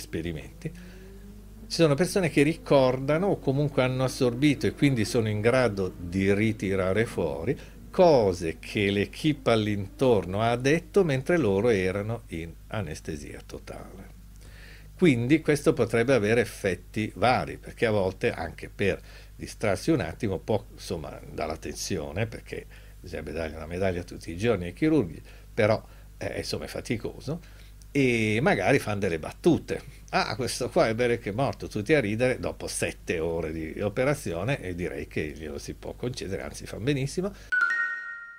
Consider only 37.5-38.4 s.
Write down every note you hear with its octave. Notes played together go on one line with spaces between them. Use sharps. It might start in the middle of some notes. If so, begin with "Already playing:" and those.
F#6
F6
A#6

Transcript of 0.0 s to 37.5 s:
esperimenti, ci sono persone che ricordano o comunque hanno assorbito e quindi sono in grado di ritirare fuori cose che l'equipe all'intorno ha detto mentre loro erano in anestesia totale. Quindi questo potrebbe avere effetti vari, perché a volte anche per distrarsi un attimo può, insomma, dalla tensione, perché bisogna dargli una medaglia tutti i giorni ai chirurghi, però eh, insomma è faticoso, e magari fanno delle battute. Ah, questo qua è vero che è morto, tutti a ridere dopo sette ore di operazione e direi che glielo si può concedere, anzi fa benissimo,